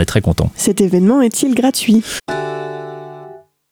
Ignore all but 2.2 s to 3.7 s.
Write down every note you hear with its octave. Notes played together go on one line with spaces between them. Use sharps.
D3 F#4 G4 E5 G#5 F#6 A6